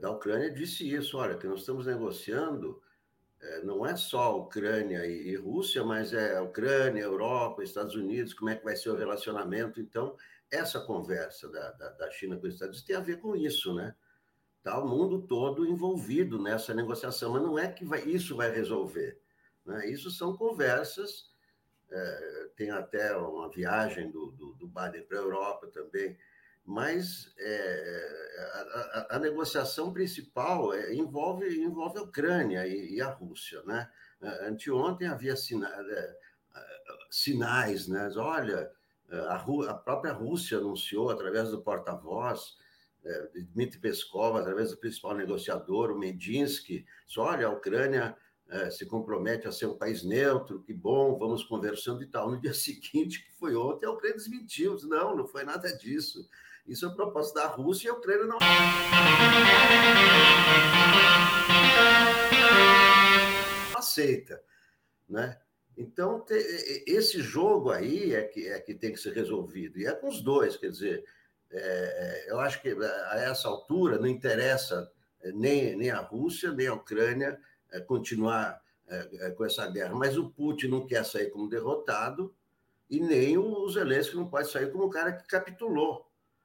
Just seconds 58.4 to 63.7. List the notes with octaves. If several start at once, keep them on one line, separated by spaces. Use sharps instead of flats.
F3
F3
D#3
A#3
A#3
G3
A#3
C4
A#3
A#3
G3
F3
D#3
F3
D#3
F3
G3
F3
F3
C4
A#3
C4
A#3
G3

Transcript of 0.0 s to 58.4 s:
da Ucrânia disse isso. Olha, que nós estamos negociando não é só Ucrânia e, e, Rússia, mas é Ucrânia, Europa, Estados Unidos, como é que vai ser o relacionamento. Então, essa conversa da, da, da China com os Estados Unidos tem a ver com isso, né? Está o mundo todo envolvido nessa negociação, mas não é que vai, isso vai resolver. Né? Isso são conversas, é, tem até uma viagem do, do, do Biden para a Europa também, mas é, a, a, a, negociação principal é, envolve, envolve a Ucrânia e, e, a Rússia. Né? Anteontem havia sina, é, sinais, né? olha, a, a própria Rússia anunciou, através do porta-voz, é, Dmitry Peskov, através do principal negociador, o Medinsky, só olha, a Ucrânia é, se compromete a ser um país neutro, que bom, vamos conversando e tal. No dia seguinte, que foi ontem, a Ucrânia desmentiu, disse, não, não foi nada disso. Isso é proposta da Rússia e a Ucrânia não